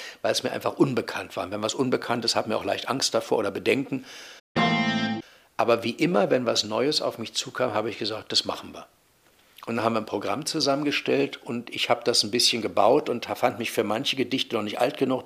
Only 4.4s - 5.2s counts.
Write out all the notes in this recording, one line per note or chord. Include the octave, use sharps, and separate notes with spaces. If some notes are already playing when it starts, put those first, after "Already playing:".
A2 E3 G#3 A#3 C4 F5 C6